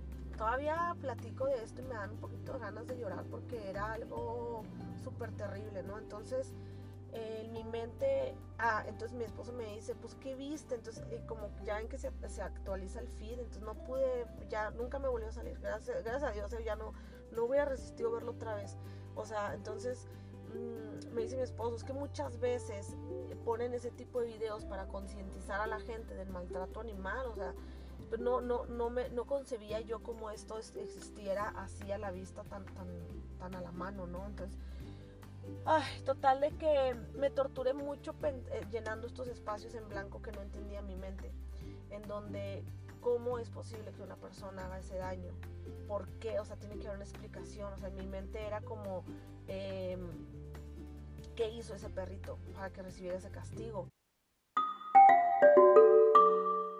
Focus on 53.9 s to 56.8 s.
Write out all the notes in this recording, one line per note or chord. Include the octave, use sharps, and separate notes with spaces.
D#6
G5
F5
D5
F#4
A4
D6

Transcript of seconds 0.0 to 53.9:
todavía platico de esto y me dan un poquito de ganas de llorar porque era algo súper terrible, ¿no? Entonces, en mi mente, ah, entonces mi esposo me dice, pues, ¿qué viste? Entonces, como ya ven que se, se, actualiza el feed, entonces no pude, ya nunca me volvió a salir, gracias, gracias a Dios, ya no, no hubiera resistido verlo otra vez. O sea, entonces mmm, me dice mi esposo, es que muchas veces ponen ese tipo de videos para concientizar a la gente del maltrato animal, o sea, no, no, no, me, no concebía yo como esto existiera así a la vista, tan, tan, tan a la mano, ¿no? Entonces, ay, total de que me torturé mucho eh, llenando estos espacios en blanco que no entendía mi mente, en donde cómo es posible que una persona haga ese daño, por qué, o sea, tiene que haber una explicación, o sea, en mi mente era como... Eh, ¿Qué hizo ese perrito para que recibiera ese castigo?